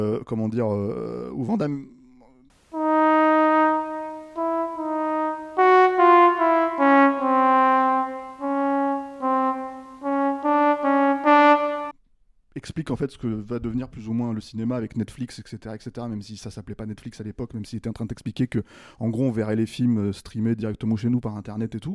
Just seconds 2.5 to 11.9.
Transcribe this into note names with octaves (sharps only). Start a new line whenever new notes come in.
D#4
E4
D#4
F#4
F4
E4
C#4
C4
C#4
C4
C#4
D4
C#4
D4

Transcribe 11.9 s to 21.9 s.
explique en fait ce que va devenir plus ou moins le cinéma avec Netflix, etc., etc. Même si ça s'appelait pas Netflix à l'époque, même s'il était en train d'expliquer que, en gros, on verrait les films euh, streamés directement chez nous par internet et tout,